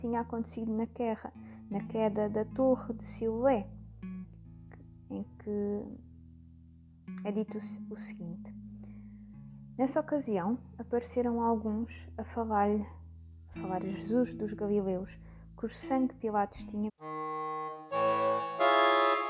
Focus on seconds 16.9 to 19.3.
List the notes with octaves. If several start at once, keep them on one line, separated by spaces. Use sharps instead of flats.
D#3
A2 E3 C#5
E4 F4 G#4 C#5 E5 F5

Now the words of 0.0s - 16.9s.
tinha acontecido na guerra, na queda da torre de Siloé, em que é dito o seguinte. Nessa ocasião apareceram alguns a falar-lhe, a falar a Jesus dos Galileus, cujo sangue Pilatos tinha